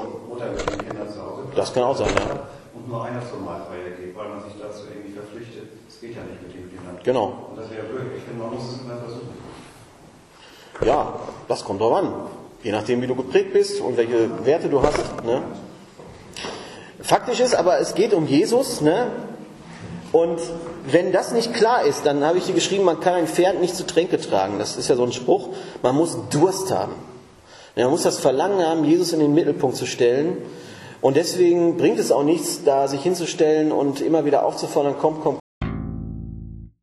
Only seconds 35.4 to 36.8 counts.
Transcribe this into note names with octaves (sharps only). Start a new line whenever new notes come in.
A1 F2 C3